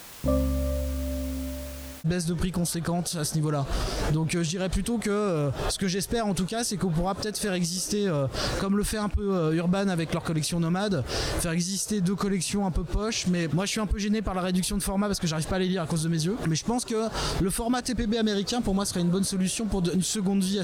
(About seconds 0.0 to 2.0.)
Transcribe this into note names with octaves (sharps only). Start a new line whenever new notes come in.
C#2 C4 D5